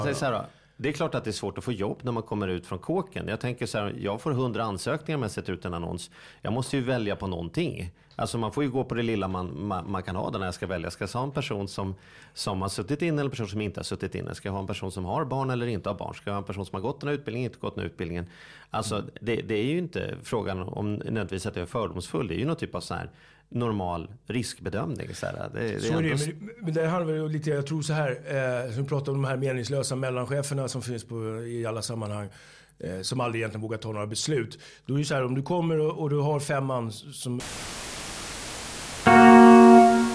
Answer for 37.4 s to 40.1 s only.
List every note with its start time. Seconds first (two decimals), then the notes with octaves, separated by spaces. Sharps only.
39.07 A#3 F#4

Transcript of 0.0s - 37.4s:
säger så här då. Det är klart att det är svårt att få jobb när man kommer ut från kåken. Jag tänker så här, jag får hundra ansökningar om jag sätter ut en annons. Jag måste ju välja på någonting. Alltså man får ju gå på det lilla man, man, man kan ha där när jag ska välja. Ska jag ha en person som, som har suttit inne eller en person som inte har suttit inne? Ska jag ha en person som har barn eller inte har barn? Ska jag ha en person som har gått den här utbildningen, inte gått den här utbildningen? Alltså det, det är ju inte frågan om nödvändigtvis att jag är fördomsfull. Det är ju någon typ av så här normal riskbedömning. Så här. Det, det Så är ändå- det, men, men det handlar väl lite, jag tror så här, eh, som vi pratar om de här meningslösa mellancheferna som finns på, i alla sammanhang. Eh, som aldrig egentligen vågar ta några beslut. Då är det så här, om du kommer och, och du har fem ans som